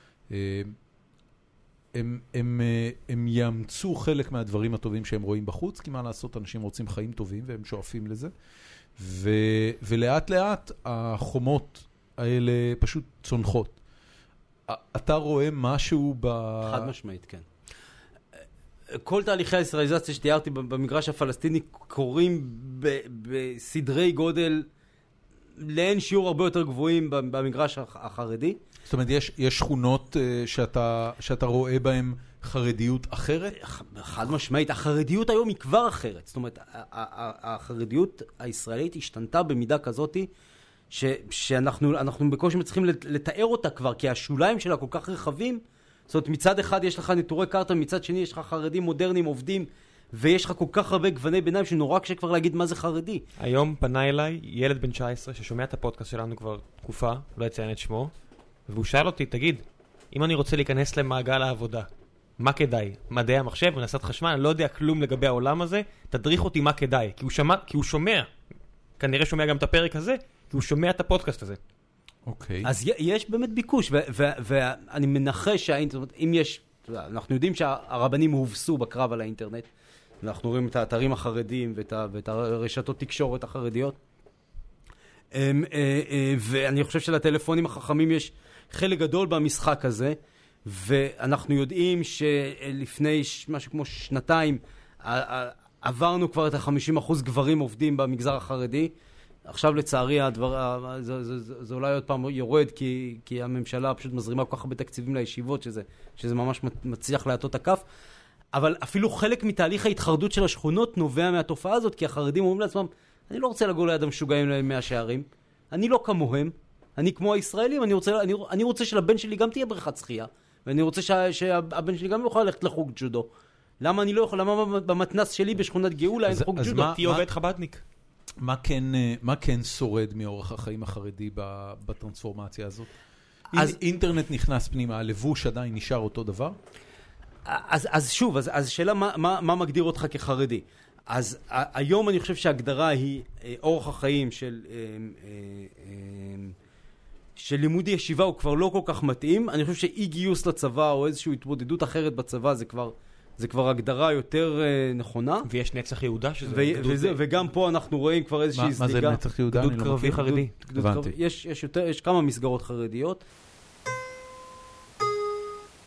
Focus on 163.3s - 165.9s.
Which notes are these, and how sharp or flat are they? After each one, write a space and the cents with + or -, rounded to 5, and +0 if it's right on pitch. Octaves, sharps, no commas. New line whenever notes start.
C5 -30
G#4 -5